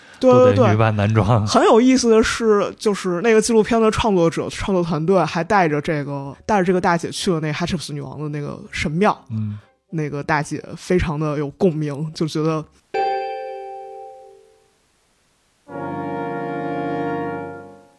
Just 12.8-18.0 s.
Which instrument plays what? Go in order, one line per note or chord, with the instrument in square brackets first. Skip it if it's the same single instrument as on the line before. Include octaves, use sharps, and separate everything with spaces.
[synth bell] G4 A4 C5 G5
[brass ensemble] G1 G2 F3 C#4 F4 A#4